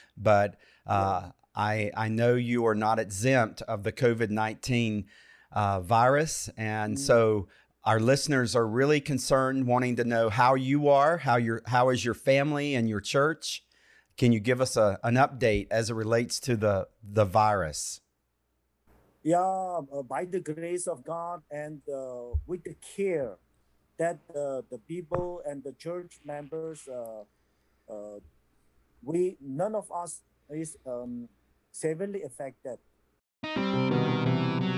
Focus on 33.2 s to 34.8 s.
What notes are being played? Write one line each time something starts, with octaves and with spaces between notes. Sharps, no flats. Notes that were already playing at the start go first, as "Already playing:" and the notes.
D#4
G3 C4
C3
B2 D#3
B2
C3 E3
F#3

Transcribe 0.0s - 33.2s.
But uh, I, I know you are not exempt of the COVID 19 uh, virus. And so our listeners are really concerned, wanting to know how you are, how, your, how is your family and your church. Can you give us a, an update as it relates to the, the virus? Yeah, uh, by the grace of God and uh, with the care that uh, the people and the church members, uh, uh, we none of us is um, severely affected,